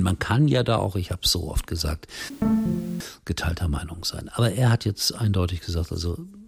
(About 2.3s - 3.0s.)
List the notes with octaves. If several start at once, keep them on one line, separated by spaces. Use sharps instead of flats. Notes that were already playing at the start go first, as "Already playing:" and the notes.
Already playing: C#4
A3
F3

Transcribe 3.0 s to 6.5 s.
geteilter Meinung sein. Aber er hat jetzt eindeutig gesagt, also